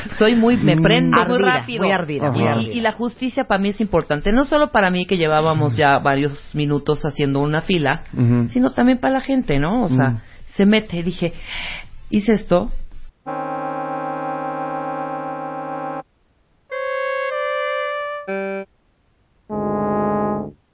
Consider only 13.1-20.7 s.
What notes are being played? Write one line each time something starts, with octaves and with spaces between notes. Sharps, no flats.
D#3 C4 C#4
C5 C#5
D5
G3
G#1 D2 G#3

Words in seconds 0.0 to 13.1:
soy muy, me prendo muy rápido. muy ardida, muy Y- y, ardida. y la justicia para mí es importante, no solo para mí que llevábamos ya varios minutos haciendo una fila, sino también para la gente, ¿no? O sea, se mete, dije, hice esto,